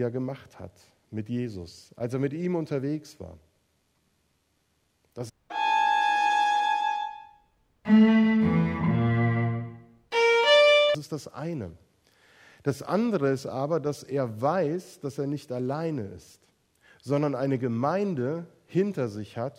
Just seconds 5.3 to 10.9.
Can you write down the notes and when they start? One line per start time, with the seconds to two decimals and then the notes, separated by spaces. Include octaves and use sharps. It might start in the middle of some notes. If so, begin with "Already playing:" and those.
5.53 G#5 A5
7.86 A3
8.42 E2 E3
8.85 A#2
10.12 A#4
10.45 D5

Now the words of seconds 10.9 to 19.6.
ist das eine. Das andere ist aber, dass er weiß, dass er nicht alleine ist, sondern eine Gemeinde hinter sich hat